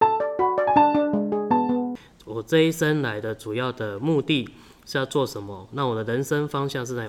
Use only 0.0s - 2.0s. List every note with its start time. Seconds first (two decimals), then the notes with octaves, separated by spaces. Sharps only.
0.01 A4 A5
0.20 D5
0.39 F#4 B5
0.58 D5
0.67 G#5
0.76 D4 A5
0.95 D4
1.13 G#3
1.32 G#4
1.51 B3 A5
1.69 B3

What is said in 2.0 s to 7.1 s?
我这一生来的主要的目的是要做什么？那我的人生方向是在？